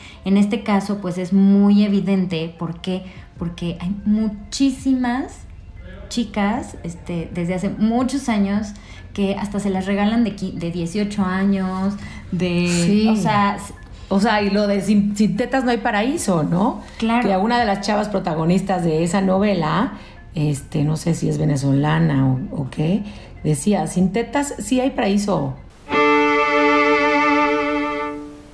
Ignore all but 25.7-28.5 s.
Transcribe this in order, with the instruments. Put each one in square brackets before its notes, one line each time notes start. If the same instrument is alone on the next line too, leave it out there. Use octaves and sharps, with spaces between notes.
[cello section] D4 A4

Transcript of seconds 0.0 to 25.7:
En este caso, pues es muy evidente por qué porque hay muchísimas chicas este, desde hace muchos años que hasta se las regalan de, de 18 años, de... O sea... O sea, y lo de sin, tetas no hay paraíso, ¿no? Claro. Que una de las chavas protagonistas de esa novela, este, no sé si es venezolana o, qué, decía, sin tetas sí hay paraíso.